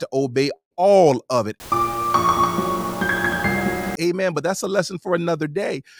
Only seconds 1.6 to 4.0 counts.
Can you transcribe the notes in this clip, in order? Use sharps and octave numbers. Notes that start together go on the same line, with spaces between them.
A#2 D6
A#2
A#1 C#6
C#6
A#1
C#6
F#3
A#2
F#3 G6
G#6
G6
A#1 G#6
G6
C2 C7
F#3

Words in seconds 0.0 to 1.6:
to obey all of it.